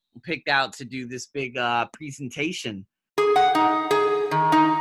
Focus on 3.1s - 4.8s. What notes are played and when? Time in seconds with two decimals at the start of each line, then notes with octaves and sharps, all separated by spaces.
3.18 G#4
3.36 F#5
3.55 D#4
3.91 G#4
4.31 D#3
4.52 D#4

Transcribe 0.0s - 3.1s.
picked out to do this big uh presentation